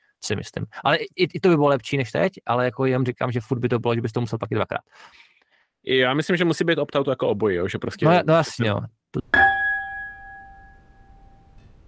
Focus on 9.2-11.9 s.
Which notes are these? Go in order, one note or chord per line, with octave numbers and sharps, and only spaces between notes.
G5 G#6